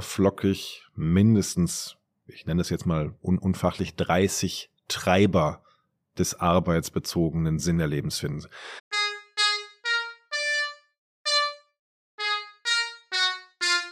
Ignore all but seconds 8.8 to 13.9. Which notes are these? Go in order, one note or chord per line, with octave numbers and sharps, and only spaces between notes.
G#4
G#4
A#4
D5
D5
G#4
A#4
F#4
F4